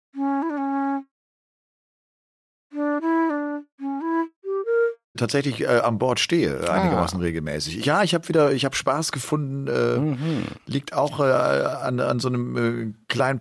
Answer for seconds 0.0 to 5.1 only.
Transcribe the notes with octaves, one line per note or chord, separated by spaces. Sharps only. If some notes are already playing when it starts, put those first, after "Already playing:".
C#4
E4
D4
C#4
D4
E4
D4
C#4
E4
G4
A#4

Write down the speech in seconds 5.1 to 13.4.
tatsächlich äh, an Bord stehe, ah. einigermaßen regelmäßig. Ja, ich habe wieder, ich habe Spaß gefunden. Äh, mhm. Liegt auch äh, an, an so einem äh, kleinen